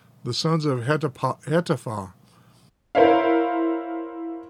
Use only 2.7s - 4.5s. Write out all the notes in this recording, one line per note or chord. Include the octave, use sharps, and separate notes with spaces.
E4 A#4 C5 C#5 E5 F5